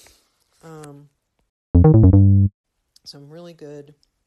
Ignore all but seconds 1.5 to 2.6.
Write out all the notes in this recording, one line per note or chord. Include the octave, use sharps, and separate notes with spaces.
F2
D#3
A2
F#2
G2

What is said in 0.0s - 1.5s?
Um,